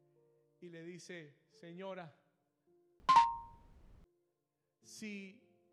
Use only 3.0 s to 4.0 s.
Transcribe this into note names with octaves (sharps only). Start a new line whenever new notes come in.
C6
A#5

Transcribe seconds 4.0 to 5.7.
si